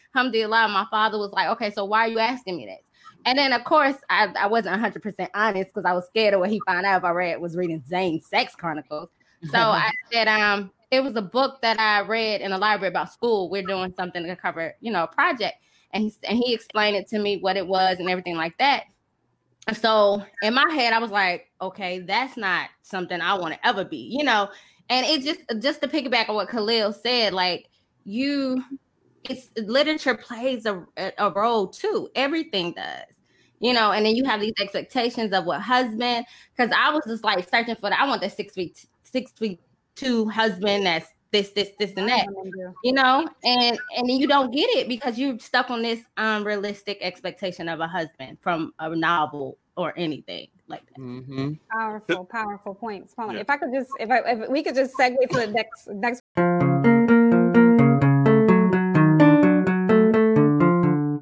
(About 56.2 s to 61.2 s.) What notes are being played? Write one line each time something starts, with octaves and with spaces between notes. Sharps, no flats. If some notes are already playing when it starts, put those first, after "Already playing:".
F3
C#3
A#3
A#3
F3
A#3
C#3
C#3
A3
F#3
F#3
D#3
D4
F#3
F#3
A3
A3
D3
F3
D3